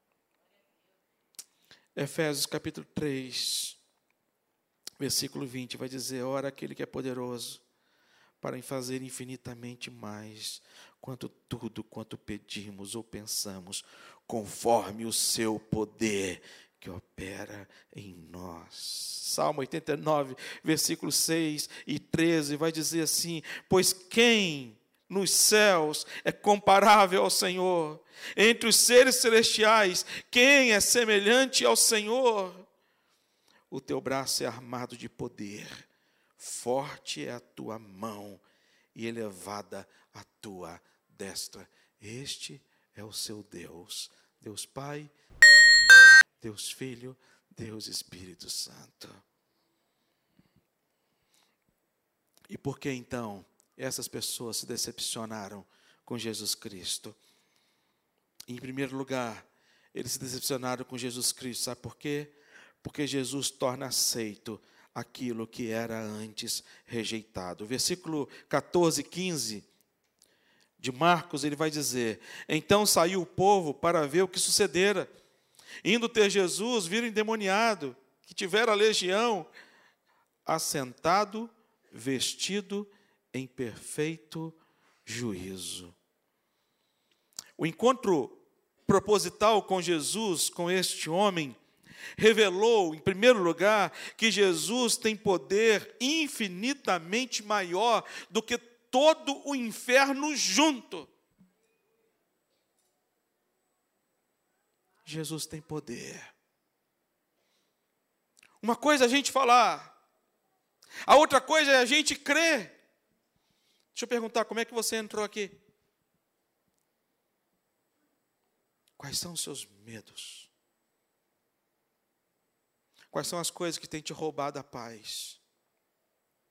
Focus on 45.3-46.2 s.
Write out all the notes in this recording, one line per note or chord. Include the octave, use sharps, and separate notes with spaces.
A#6
G6